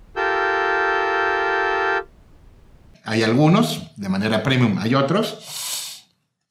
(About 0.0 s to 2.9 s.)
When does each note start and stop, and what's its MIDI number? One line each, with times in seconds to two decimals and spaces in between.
0.16 1.98 65
0.16 1.98 67
0.16 1.98 69
0.16 1.98 70
0.16 1.98 88
0.16 1.98 91